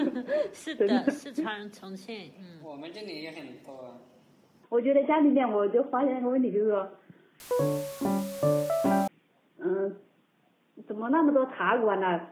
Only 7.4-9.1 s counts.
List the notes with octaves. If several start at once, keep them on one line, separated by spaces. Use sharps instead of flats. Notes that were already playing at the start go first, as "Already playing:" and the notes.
B4
D3 C#5
G3 C#4
D3 D5
E5
G3 C#4
G5